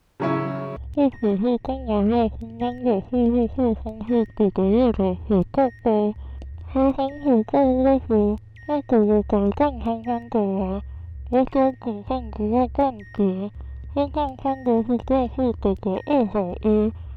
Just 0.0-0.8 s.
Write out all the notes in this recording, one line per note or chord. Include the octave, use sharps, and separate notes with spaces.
C#3 F#3 C#4 E4